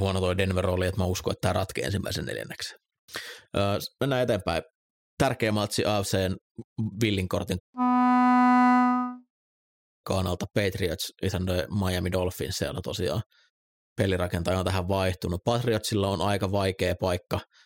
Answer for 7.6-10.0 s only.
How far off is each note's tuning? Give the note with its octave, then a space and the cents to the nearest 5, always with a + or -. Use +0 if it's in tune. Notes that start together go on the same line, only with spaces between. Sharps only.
B3 +15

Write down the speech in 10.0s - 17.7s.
kannalta Patriots isännöi Miami Dolphins, siellä tosiaan pelirakentaja on tähän vaihtunut. Patriotsilla on aika vaikea paikka,